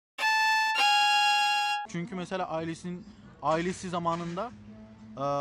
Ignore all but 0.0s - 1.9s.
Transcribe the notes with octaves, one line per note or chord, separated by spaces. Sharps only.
A5
G#5 F6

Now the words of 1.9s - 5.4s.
Çünkü mesela ailesinin ailesi zamanında e,